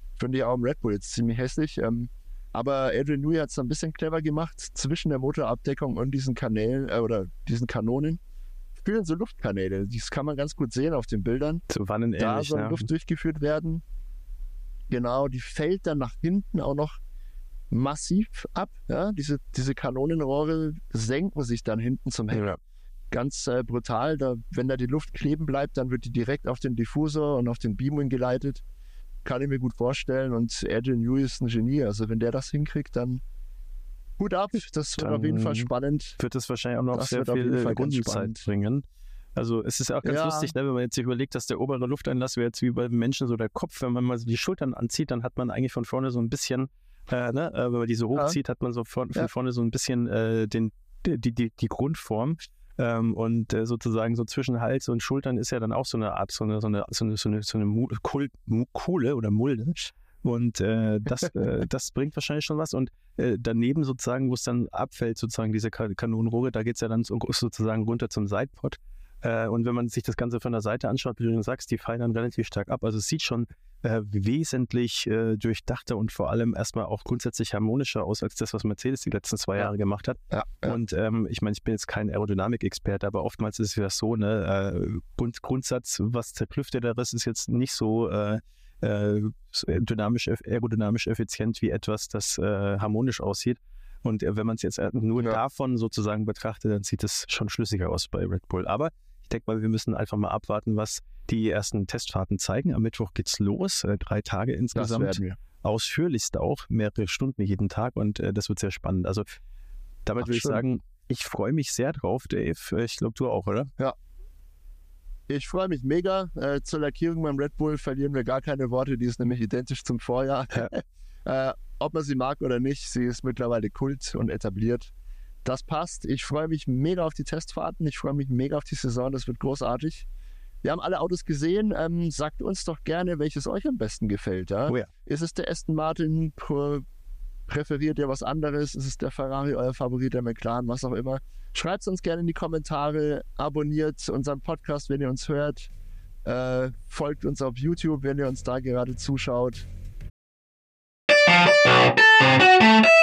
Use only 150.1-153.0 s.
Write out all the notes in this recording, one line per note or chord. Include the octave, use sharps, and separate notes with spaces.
D5
F3
D5
B1
A4
C3
F#4
A3
E5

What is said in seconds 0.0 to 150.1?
Finde ich auch im Red Bull jetzt ziemlich hässlich. Ähm, aber Adrian Newey hat es ein bisschen clever gemacht, zwischen der Motorabdeckung und diesen Kanälen äh, oder diesen Kanonen führen so Luftkanäle. Das kann man ganz gut sehen auf den Bildern. Zu Wannen ähnlich, Da soll ja. Luft durchgeführt werden. Genau, die fällt dann nach hinten auch noch massiv ab. Ja? Diese, diese Kanonenrohre senken sich dann hinten zum Heck. Ja. Ganz äh, brutal. Da, wenn da die Luft kleben bleibt, dann wird die direkt auf den Diffusor und auf den Beamwing geleitet kann ich mir gut vorstellen. Und Adrian Newey ist ein Genie. Also wenn der das hinkriegt, dann Hut ab, das wird auf jeden Fall spannend. Wird es wahrscheinlich auch noch das sehr viel Rundenzeit bringen. Also es ist auch ganz ja. lustig, ne, wenn man jetzt sich überlegt, dass der obere Lufteinlass wäre jetzt wie bei Menschen so der Kopf, wenn man mal so die Schultern anzieht, dann hat man eigentlich von vorne so ein bisschen, äh, ne, äh, wenn man die so hochzieht, ja. hat man so von, von vorne so ein bisschen äh, den, die, die, die Grundform. Ähm, und äh, sozusagen so zwischen Hals und Schultern ist ja dann auch so eine Art, so eine, so eine, so eine, so eine, so eine Kohle oder Mulde. Und äh, das, äh, das bringt wahrscheinlich schon was. Und äh, daneben sozusagen, wo es dann abfällt, sozusagen diese Kanonenrohre, da geht es ja dann so, sozusagen runter zum Sidepod. Äh, und wenn man sich das Ganze von der Seite anschaut, wie du sagst, die fallen dann relativ stark ab. Also es sieht schon äh, wesentlich äh, durchdachter und vor allem erstmal auch grundsätzlich harmonischer aus als das, was Mercedes die letzten zwei Jahre gemacht hat. Ja, ja. Und ähm, ich meine, ich bin jetzt kein Aerodynamik-Experte, aber oftmals ist es ja so, ne, äh, Grund, Grundsatz, was zerklüfteteres ist jetzt nicht so äh, äh, dynamisch, aerodynamisch effizient wie etwas, das äh, harmonisch aussieht. Und äh, wenn man es jetzt nur ja. davon sozusagen betrachtet, dann sieht es schon schlüssiger aus bei Red Bull. Aber ich denke mal, wir müssen einfach mal abwarten, was die ersten Testfahrten zeigen. Am Mittwoch geht's los, äh, drei Tage insgesamt. Das werden wir. Ausführlichst auch, mehrere Stunden jeden Tag und äh, das wird sehr spannend. Also damit würde ich sagen, ich freue mich sehr drauf, Dave. Ich glaube, du auch, oder? Ja, ich freue mich mega. Äh, zur Lackierung beim Red Bull verlieren wir gar keine Worte. Die ist nämlich identisch zum Vorjahr. Ja. äh, ob man sie mag oder nicht, sie ist mittlerweile kult und etabliert. Das passt. Ich freue mich mega auf die Testfahrten. Ich freue mich mega auf die Saison. Das wird großartig. Wir haben alle Autos gesehen. Ähm, sagt uns doch gerne, welches euch am besten gefällt. Ja? Oh ja. Ist es der Aston Martin? Präferiert ihr was anderes? Ist es der Ferrari, euer Favorit, der McLaren, was auch immer? Schreibt es uns gerne in die Kommentare, abonniert unseren Podcast, wenn ihr uns hört, äh, folgt uns auf YouTube, wenn ihr uns da gerade zuschaut.